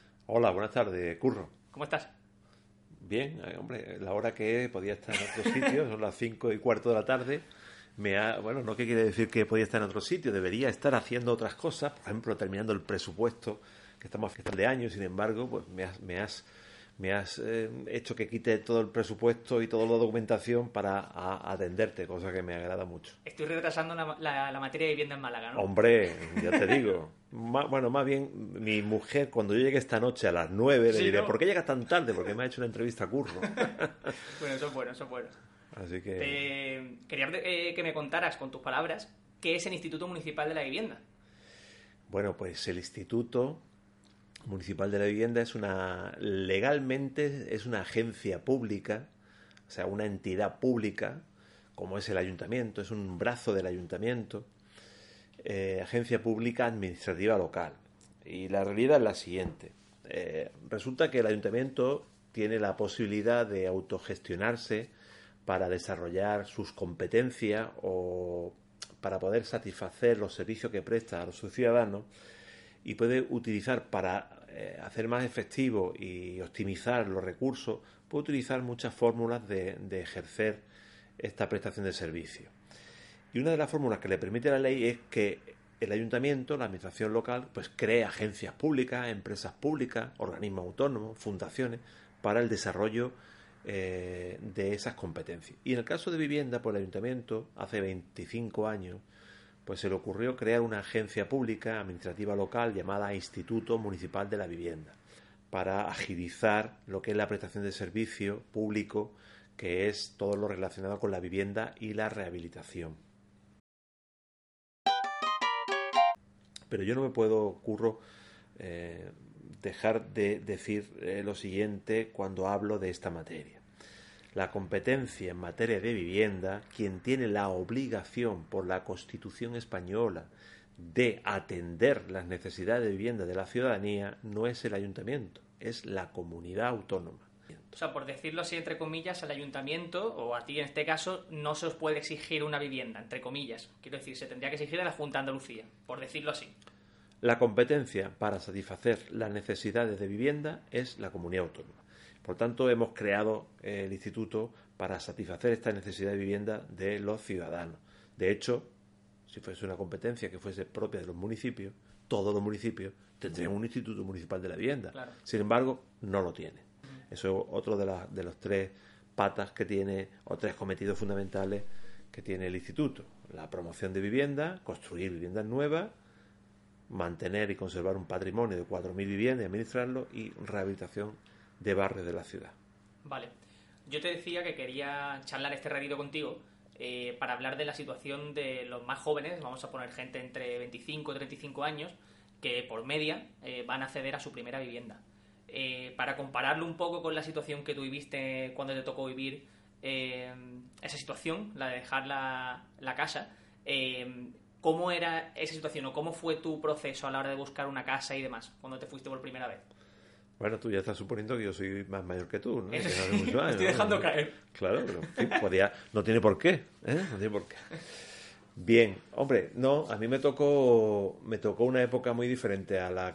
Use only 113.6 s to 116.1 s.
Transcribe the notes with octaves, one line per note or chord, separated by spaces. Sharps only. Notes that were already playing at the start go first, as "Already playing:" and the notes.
B4 G5
D5
D#5 C6
A#4 D5 B5
G4 C#5
F5 G5 A#5 C6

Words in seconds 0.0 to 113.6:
Hola, buenas tardes, Curro. ¿Cómo estás? Bien, eh, hombre, la hora que podía estar en otro sitio, son las cinco y cuarto de la tarde. Me ha, bueno, no que quiere decir que podía estar en otro sitio, debería estar haciendo otras cosas, por ejemplo, terminando el presupuesto que estamos a final de año, sin embargo, pues me has, me has, me has eh, hecho que quite todo el presupuesto y toda la documentación para a, atenderte, cosa que me agrada mucho. Estoy retrasando la, la, la, materia de vivienda en Málaga, ¿no? Hombre, ya te digo. bueno, más bien, mi mujer, cuando yo llegue esta noche a las nueve, le Sí, diré, ¿no? ¿por qué llegas tan tarde? Porque me ha hecho una entrevista a curro. bueno, eso es bueno, eso es bueno. Así que... Te- quería eh, que me contaras con tus palabras qué es el Instituto Municipal de la Vivienda. Bueno, pues el Instituto Municipal de la Vivienda es una legalmente es una agencia pública, o sea, una entidad pública, como es el ayuntamiento, es un brazo del ayuntamiento, eh, agencia pública administrativa local. Y la realidad es la siguiente. Eh, resulta que el ayuntamiento tiene la posibilidad de autogestionarse para desarrollar sus competencias o para poder satisfacer los servicios que presta a los ciudadanos y puede utilizar para eh, hacer más efectivo y optimizar los recursos, puede utilizar muchas fórmulas de, de ejercer esta prestación de servicio. Y una de las fórmulas que le permite la ley es que el ayuntamiento, la administración local, pues cree agencias públicas, empresas públicas, organismos autónomos, fundaciones, para el desarrollo eh, de esas competencias. Y en el caso de vivienda, pues el ayuntamiento, hace 25 años, pues se le ocurrió crear una agencia pública administrativa local llamada Instituto Municipal de la Vivienda, para agilizar lo que es la prestación de servicio público que es todo lo relacionado con la vivienda y la rehabilitación.